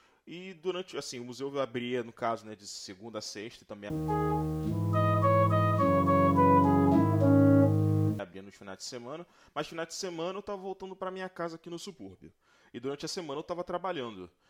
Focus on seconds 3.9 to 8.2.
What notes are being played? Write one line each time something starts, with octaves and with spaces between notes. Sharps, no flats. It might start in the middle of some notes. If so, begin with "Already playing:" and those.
Already playing: D#2 D#3
G#4
G#2 E3
D#5
C#5
D#5
F#2 C#3 E3 C#5
C#5
B4
G#4
G#2 D#3 E4
C#4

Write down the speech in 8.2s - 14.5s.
abria nos finais de semana, mas finais de semana eu estava voltando para minha casa aqui no subúrbio. E durante a semana eu estava trabalhando.